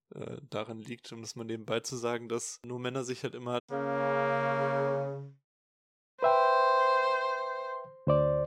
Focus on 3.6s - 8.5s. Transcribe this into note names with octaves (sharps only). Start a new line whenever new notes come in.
C#3 A#3
B4 C5 E5 G5
D2 C5 D5